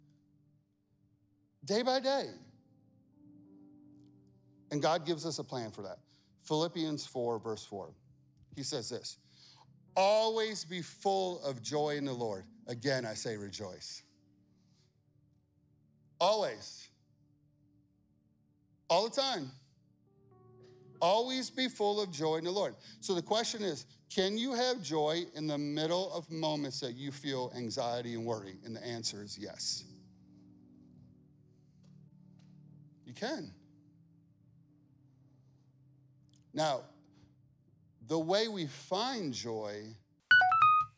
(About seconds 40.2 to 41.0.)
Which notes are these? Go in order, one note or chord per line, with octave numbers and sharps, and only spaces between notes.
F#6
F#5
E6
D#6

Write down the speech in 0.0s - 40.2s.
Day by day. And God gives us a plan for that. Philippians 4, verse 4. He says this Always be full of joy in the Lord. Again, I say rejoice. Always. All the time. Always be full of joy in the Lord. So the question is can you have joy in the middle of moments that you feel anxiety and worry? And the answer is yes. You can. Now, the way we find joy